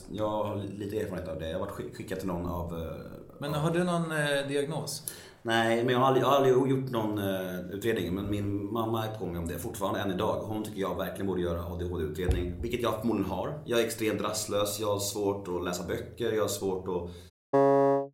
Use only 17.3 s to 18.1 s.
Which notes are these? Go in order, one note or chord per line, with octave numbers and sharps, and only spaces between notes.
C#3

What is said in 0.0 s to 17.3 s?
Jag har lite erfarenhet av det. Jag har varit skick- skickad till någon av... Men har du någon diagnos? Nej, men jag har aldrig, jag har aldrig gjort någon eh, utredning. Men min mamma är på mig om det fortfarande än idag. Hon tycker jag verkligen borde göra ADHD-utredning. Vilket jag förmodligen har. Jag är extremt rastlös, jag har svårt att läsa böcker, jag har svårt att